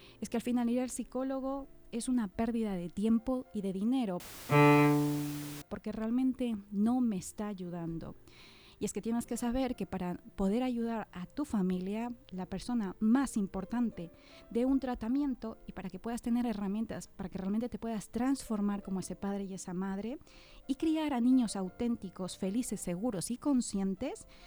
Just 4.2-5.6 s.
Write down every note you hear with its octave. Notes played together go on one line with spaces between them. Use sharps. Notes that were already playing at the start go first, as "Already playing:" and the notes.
D3